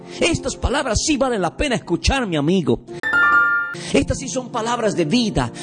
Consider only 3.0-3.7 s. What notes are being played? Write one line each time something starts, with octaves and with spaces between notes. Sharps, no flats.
A6
F6
D6
F6